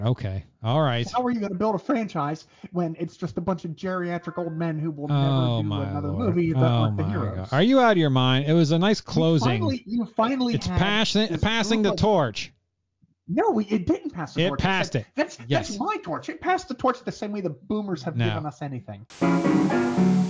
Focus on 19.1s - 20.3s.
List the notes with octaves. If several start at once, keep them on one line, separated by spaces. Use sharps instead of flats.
F3 C#4 E4 G#4 F5
D3 D#3 F#3 G3 C#4 D#4
B3 F4 D5 G#5
D3 F#3